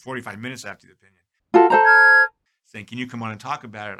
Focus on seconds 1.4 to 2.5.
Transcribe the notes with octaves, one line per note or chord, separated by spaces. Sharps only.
F4 F#4 A4
A4 C5 A#5
F6 G#6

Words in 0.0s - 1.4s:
45 minutes after the opinion